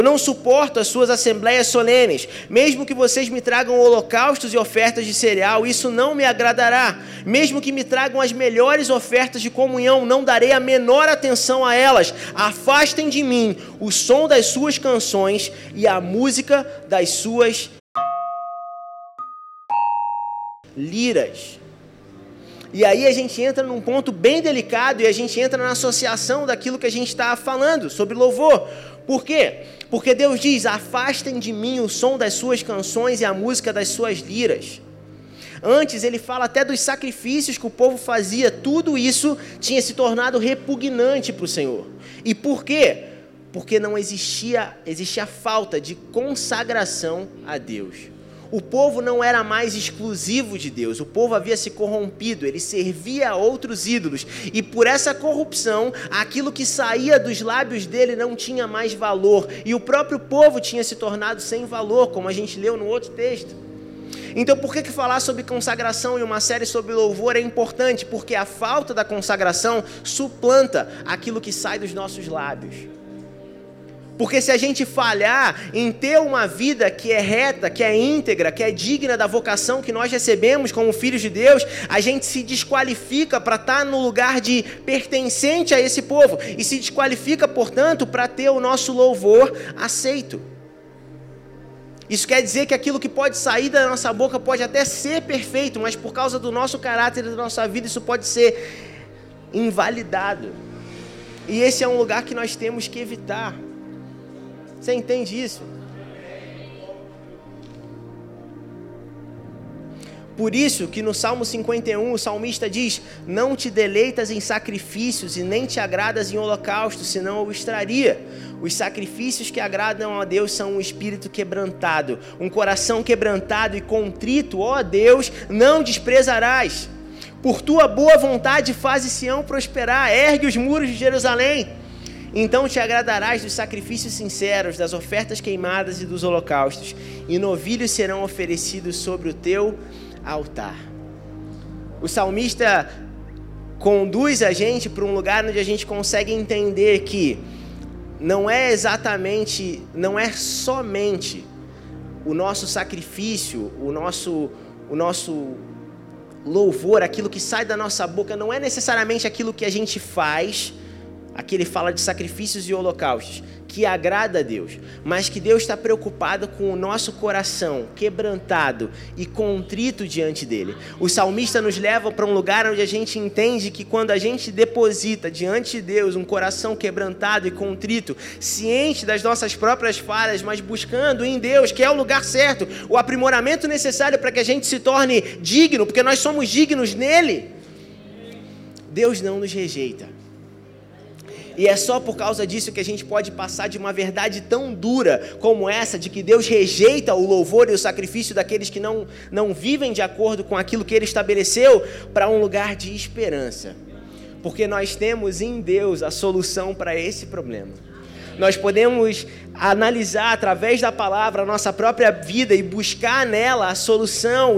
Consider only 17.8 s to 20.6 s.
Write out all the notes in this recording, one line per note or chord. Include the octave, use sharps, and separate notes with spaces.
F5 C#6 D#6
D#6
G#5 A#5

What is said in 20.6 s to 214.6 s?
liras. E aí a gente entra num ponto bem delicado e a gente entra na associação daquilo que a gente está falando sobre louvor. Por quê? Porque Deus diz: afastem de mim o som das suas canções e a música das suas liras. Antes ele fala até dos sacrifícios que o povo fazia, tudo isso tinha se tornado repugnante para o Senhor. E por quê? Porque não existia, existia falta de consagração a Deus o povo não era mais exclusivo de Deus, o povo havia se corrompido, ele servia a outros ídolos, e por essa corrupção, aquilo que saía dos lábios dele não tinha mais valor, e o próprio povo tinha se tornado sem valor, como a gente leu no outro texto. Então, por que, que falar sobre consagração e uma série sobre louvor é importante? Porque a falta da consagração suplanta aquilo que sai dos nossos lábios. Porque se a gente falhar em ter uma vida que é reta, que é íntegra, que é digna da vocação que nós recebemos como filhos de Deus, a gente se desqualifica para estar tá no lugar de pertencente a esse povo e se desqualifica, portanto, para ter o nosso louvor aceito. Isso quer dizer que aquilo que pode sair da nossa boca pode até ser perfeito, mas por causa do nosso caráter e da nossa vida, isso pode ser invalidado. E esse é um lugar que nós temos que evitar. Você entende isso? Por isso que no Salmo 51 o salmista diz: Não te deleitas em sacrifícios e nem te agradas em holocaustos, senão eu extraria. Os sacrifícios que agradam a Deus são um espírito quebrantado, um coração quebrantado e contrito, ó Deus, não desprezarás. Por tua boa vontade faze Sião prosperar, ergue os muros de Jerusalém. Então te agradarás dos sacrifícios sinceros, das ofertas queimadas e dos holocaustos, e novilhos serão oferecidos sobre o teu altar. O salmista conduz a gente para um lugar onde a gente consegue entender que não é exatamente, não é somente o nosso sacrifício, o nosso, o nosso louvor, aquilo que sai da nossa boca, não é necessariamente aquilo que a gente faz Aqui ele fala de sacrifícios e holocaustos, que agrada a Deus, mas que Deus está preocupado com o nosso coração quebrantado e contrito diante dele. O salmista nos leva para um lugar onde a gente entende que quando a gente deposita diante de Deus um coração quebrantado e contrito, ciente das nossas próprias falhas, mas buscando em Deus, que é o lugar certo, o aprimoramento necessário para que a gente se torne digno, porque nós somos dignos nele. Deus não nos rejeita. E é só por causa disso que a gente pode passar de uma verdade tão dura como essa, de que Deus rejeita o louvor e o sacrifício daqueles que não, não vivem de acordo com aquilo que Ele estabeleceu, para um lugar de esperança. Porque nós temos em Deus a solução para esse problema. Nós podemos analisar através da palavra a nossa própria vida e buscar nela a solução